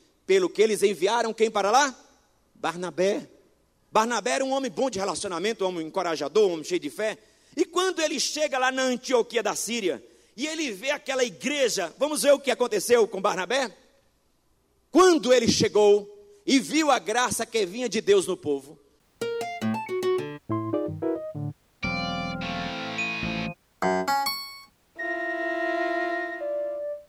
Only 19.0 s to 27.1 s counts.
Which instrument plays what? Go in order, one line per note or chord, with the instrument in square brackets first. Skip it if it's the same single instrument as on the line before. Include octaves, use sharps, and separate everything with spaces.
[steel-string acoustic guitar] A#4
F5
A2
A5
F#4
F#4
D3
[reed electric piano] A2 E4 C6
D#4 F4 G#4 D5
G2 D#3
E4 F#4 A#4 B4 E5
D#5
A2 D3
[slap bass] E1 F#3 [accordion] C4 F5 [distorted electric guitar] D5
[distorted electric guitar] E3 A3
[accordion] F4 [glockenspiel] D#7
[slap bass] A1 [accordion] F3
[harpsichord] F#2
C#4
C#6
[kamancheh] E4 F4 [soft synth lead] A#6
[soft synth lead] D5